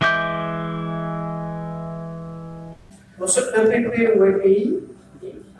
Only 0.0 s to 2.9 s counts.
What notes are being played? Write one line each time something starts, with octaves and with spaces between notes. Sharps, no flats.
E3 G#3 E5 D6 G6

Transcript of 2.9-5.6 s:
los EPI o EPI,